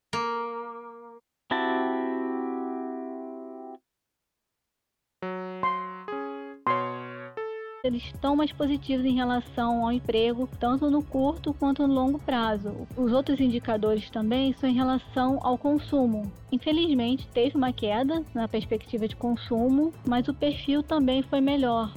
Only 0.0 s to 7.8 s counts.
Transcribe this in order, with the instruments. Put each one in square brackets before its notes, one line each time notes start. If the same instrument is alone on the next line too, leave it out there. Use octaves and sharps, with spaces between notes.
[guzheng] A#3
[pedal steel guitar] C4 E4 F#4 G4 A5
[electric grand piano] F#3
[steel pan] C6
[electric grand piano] C#4 G#4
[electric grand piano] B2 C#5 [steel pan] C6
[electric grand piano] A4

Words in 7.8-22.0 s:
eles estão mais positivos em relação ao emprego, tanto no curto quanto no longo prazo. Os outros indicadores também são em relação ao consumo. Infelizmente, teve uma queda na perspectiva de consumo, mas o perfil também foi melhor.